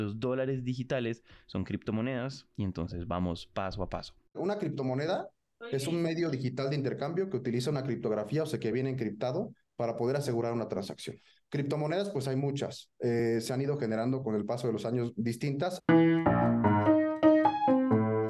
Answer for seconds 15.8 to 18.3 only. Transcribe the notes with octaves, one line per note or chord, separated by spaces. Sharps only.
E3
A#1
A#2
G#2
D#4
D#4
G#5
C4
A2